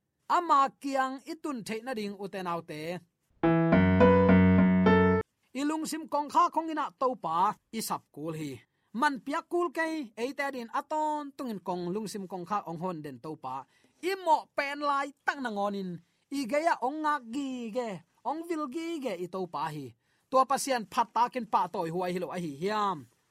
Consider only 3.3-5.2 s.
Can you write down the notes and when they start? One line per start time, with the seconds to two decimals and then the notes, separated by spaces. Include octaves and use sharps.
3.43 E3
3.72 F#2
4.00 F#2 B4
4.29 F#2
4.58 F#2
4.86 F#2 A4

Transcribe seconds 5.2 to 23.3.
ilung sim kong kha khong ina to pa isap kul hi man pia kul kai e ta din aton, tungin kong lung sim kong kha ong hon den to pa. Imo pen lai tang na ngonin i gaya ong ngak gi ge, ong vil gi ge i to pa hi. Tua pasian phat ta ken pa toy huai hi lo a hi hiam.